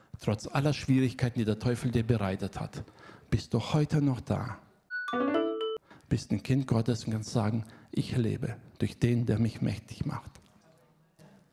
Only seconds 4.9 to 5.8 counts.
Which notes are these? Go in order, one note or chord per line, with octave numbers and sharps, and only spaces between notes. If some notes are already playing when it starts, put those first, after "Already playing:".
Already playing: F#6
B3 D6
C#4
D4
E4 A4
A4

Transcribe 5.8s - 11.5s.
bist ein Kind Gottes und kannst sagen, ich lebe durch den, der mich mächtig macht.